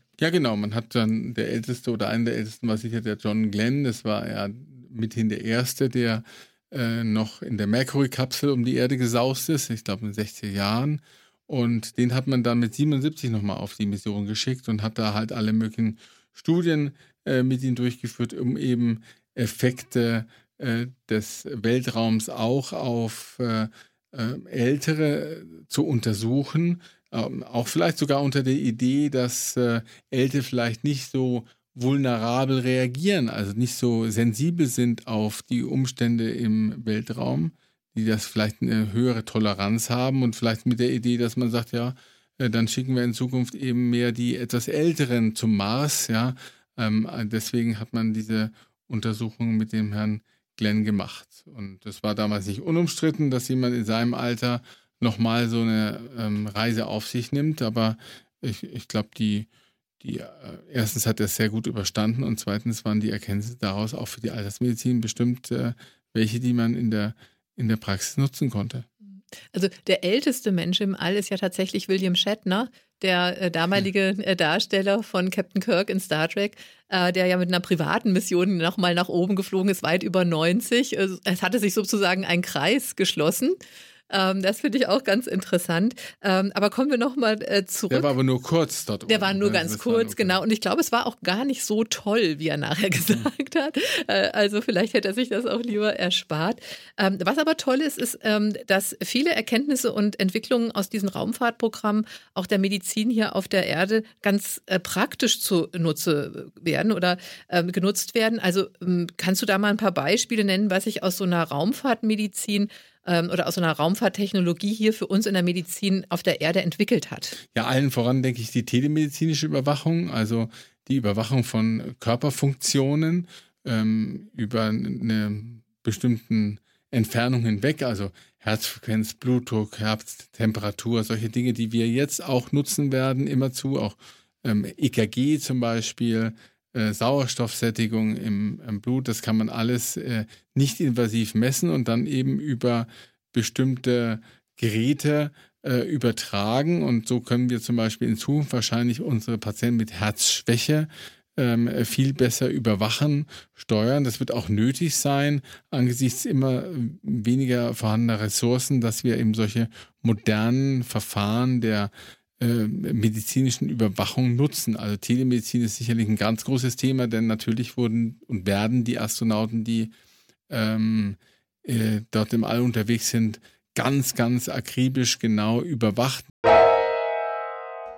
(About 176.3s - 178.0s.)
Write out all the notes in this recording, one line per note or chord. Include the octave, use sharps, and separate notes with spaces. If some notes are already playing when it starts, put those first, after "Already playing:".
A#4 C5 D#5 E5 F#5 G#5